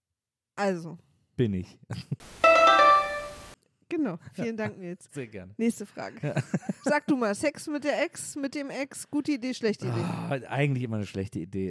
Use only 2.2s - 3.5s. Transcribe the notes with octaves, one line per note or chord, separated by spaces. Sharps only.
E5
E5
G4
D5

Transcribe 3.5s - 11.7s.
Genau. Vielen Dank, Nils. Sehr gerne. Nächste Frage. Sag du mal, Sex mit der Ex, mit dem Ex, gute Idee, schlechte Idee. Ah, eigentlich immer eine schlechte Idee.